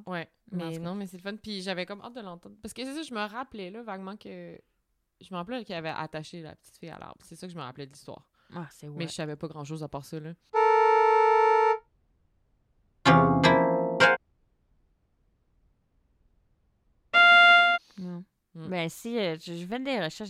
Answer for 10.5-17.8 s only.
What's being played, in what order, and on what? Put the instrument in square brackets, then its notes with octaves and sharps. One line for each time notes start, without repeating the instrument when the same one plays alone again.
[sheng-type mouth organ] A4 A#4
[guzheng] E2 C3 C#4 F4
F3 A#3 E4
A#4 C5 F5 F#5 G#5
[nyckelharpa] F5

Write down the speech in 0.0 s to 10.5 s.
Ouais. Mais non, mais c'est le fun. Puis j'avais comme hâte de l'entendre. Parce que c'est ça, je me rappelais là, vaguement que. Je me rappelais qu'il avait attaché la petite fille à l'arbre. C'est ça que je me rappelais de l'histoire. Ah, c'est ouais. Mais je savais pas grand chose à part ça, là.